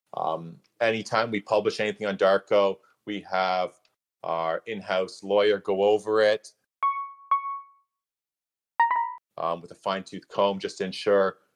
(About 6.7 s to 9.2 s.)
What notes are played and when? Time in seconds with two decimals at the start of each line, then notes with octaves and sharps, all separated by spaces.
6.83 C#6
7.31 C#6
8.80 A#5
8.91 B5
8.96 A#5